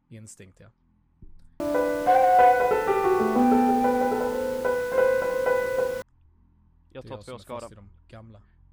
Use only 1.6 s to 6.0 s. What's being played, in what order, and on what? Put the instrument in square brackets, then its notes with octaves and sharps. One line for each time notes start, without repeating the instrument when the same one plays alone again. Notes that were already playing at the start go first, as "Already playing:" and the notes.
Already playing: [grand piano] D4 E4
B4
[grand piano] C5 [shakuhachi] F#5
[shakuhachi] G5
F#5
[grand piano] B4
B4
A4
G4
F#4
A3
[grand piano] B3 [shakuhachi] G5
[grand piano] A4
A4
B4
B4
A4
B4
C5
B4
C5
B4
B4
C5
B4
C5
B4